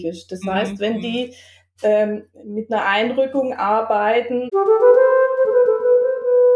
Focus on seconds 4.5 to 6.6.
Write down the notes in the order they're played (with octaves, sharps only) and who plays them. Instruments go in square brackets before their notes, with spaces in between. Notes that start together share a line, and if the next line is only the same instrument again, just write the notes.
[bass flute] G4
A4
B4
C5
C5
A4
B4
A4
B4
C5
B4